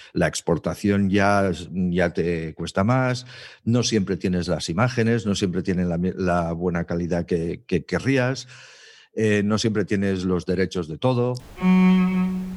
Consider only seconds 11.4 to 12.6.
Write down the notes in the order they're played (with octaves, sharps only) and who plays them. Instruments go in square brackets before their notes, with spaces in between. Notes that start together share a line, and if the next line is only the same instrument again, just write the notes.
[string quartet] F#3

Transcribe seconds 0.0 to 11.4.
la exportación ya, ya te cuesta más, no siempre tienes las imágenes, no siempre tienen la, buena calidad que, querrías, eh, no siempre tienes los derechos de todo.